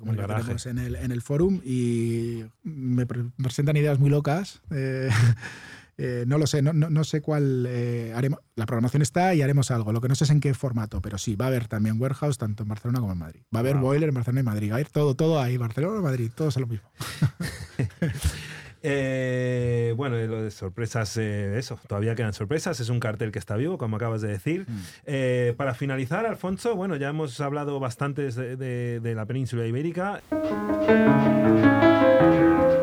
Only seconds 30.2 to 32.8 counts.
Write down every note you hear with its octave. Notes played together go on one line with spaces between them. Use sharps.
D#4
G#3
D#4
A3
C#3
D#4
A2
C#4
E4
C4
E2
E3
C4